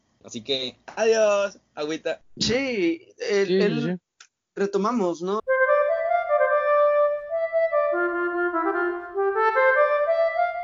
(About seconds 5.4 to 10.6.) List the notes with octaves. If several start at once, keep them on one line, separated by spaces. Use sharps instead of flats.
C5
C5
D5
E5
E5
F5
D5
C5
D5
E5
E5
D5
F4
F4
F4
E4
G4
F4
G4
A4
C5
D5
E5
F5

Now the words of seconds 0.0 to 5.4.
Así que, adiós, agüita. Sí, el, retomamos, ¿no?